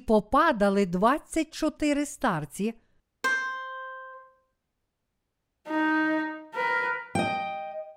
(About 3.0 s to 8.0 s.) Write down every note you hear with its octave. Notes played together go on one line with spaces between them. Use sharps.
C5
D#4
A#4 B4
D#5 G5